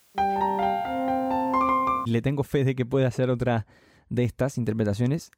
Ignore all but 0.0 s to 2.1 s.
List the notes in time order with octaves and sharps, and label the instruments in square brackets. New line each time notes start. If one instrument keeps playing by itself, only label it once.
[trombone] G3 [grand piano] G5
[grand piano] A5
A#5
F5
G5
[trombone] C4 [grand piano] F5
[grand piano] G5
A5
C6
D6
C6
D6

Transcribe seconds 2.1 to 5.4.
le tengo fe de que puede hacer otra de estas interpretaciones.